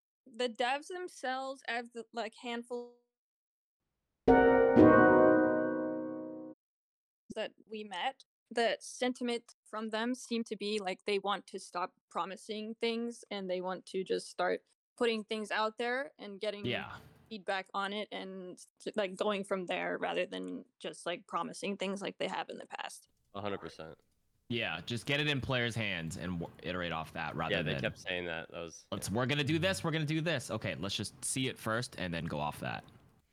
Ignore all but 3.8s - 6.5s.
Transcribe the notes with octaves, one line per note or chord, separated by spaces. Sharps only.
C4 A#4 D5 F#5
B3 D#4 F#4 B4 C5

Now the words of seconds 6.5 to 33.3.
that we met, the sentiment from them seemed to be like they want to stop promising things and they want to just start putting things out there and getting Yeah, feedback feedback on it and like going from there rather than just like promising things like they have in the past. hundred percent. Yeah, just get it in players' hands and w- iterate off that rather Yeah, they than kept saying that. That was let's we're gonna do this, we're gonna do this. Okay, let's just see it first and then go off that.